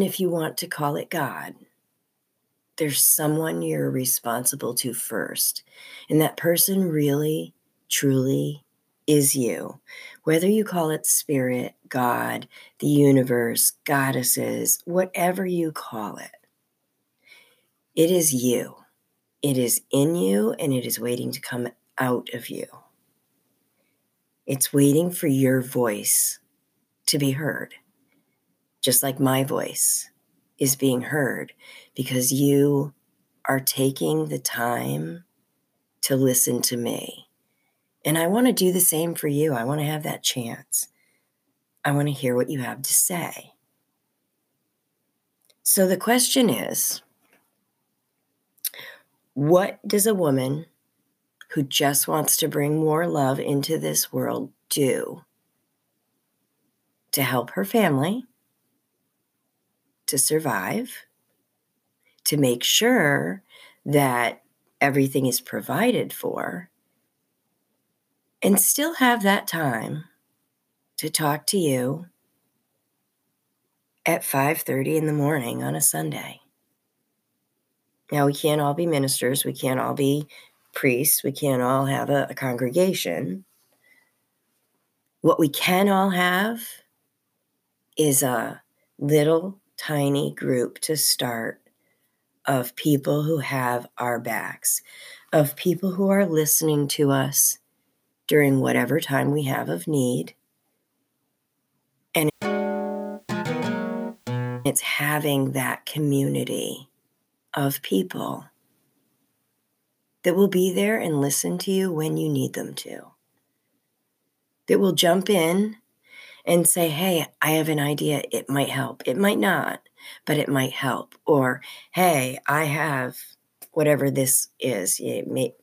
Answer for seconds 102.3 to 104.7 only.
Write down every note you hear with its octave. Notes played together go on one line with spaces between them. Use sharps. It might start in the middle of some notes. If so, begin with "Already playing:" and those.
G#3 D4 F#4
F3 G#3
D#3 E3 B3
F#3 G#3 A#3
B2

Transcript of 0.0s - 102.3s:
if you want to call it God, there's someone you're responsible to first. And that person really, truly is you. Whether you call it spirit, God, the universe, goddesses, whatever you call it, it is you. It is in you and it is waiting to come out of you. It's waiting for your voice to be heard, just like my voice is being heard because you are taking the time to listen to me. And I want to do the same for you. I want to have that chance. I want to hear what you have to say. So the question is what does a woman who just wants to bring more love into this world do to help her family to survive, to make sure that everything is provided for, and still have that time to talk to you at 5:30 in the morning on a Sunday. Now we can't all be ministers, we can't all be priests, we can't all have a, a congregation. What we can all have is a little tiny group to start of people who have our backs, of people who are listening to us during whatever time we have of need. And